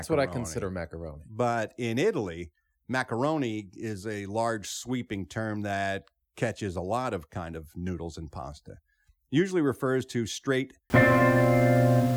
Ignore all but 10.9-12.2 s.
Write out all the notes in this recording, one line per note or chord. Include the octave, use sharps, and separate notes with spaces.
B2 C4 F4 C5 D5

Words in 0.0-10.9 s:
that's what I consider macaroni. But in Italy, macaroni is a large sweeping term that catches a lot of kind of noodles and pasta. Usually refers to straight